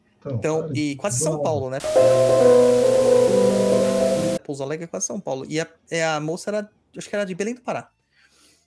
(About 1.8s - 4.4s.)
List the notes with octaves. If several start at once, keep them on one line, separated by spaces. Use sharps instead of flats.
D#5
B2 C5 E5
C5
B3 B4 D#5
B3 A4 C5
C5
B4
G3 B4
B4 D#5
B3 C5 E5
C5 E5
E3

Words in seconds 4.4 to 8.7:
Pouso Alegre é quase São Paulo. E a, é, a moça era, acho que era de Belém do Pará.